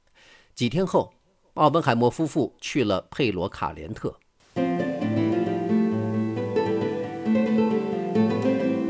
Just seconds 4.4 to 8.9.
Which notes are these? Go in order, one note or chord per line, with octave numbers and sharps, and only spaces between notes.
F3 C4 C5
D3 D4 D5
A2 D4 D5
E3 E4
G3
F3 F4
F3 G3 G4
A3
A2
A3
G3 B3 B4
E3 A4
G3 G4
D3 B3 B4
D3
A3
C5
A3 B4
A4
D3 G3 G4
F3
A2 A3 A4
B3 B4
G3
C4 C5
E3 C4 C5